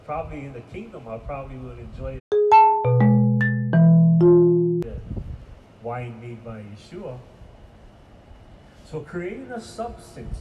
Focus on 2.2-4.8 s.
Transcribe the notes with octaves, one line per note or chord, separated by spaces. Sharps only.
G#4
A5
B2
G#3
A6
E3
F4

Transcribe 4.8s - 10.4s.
the wine made by Yeshua. So creating a substance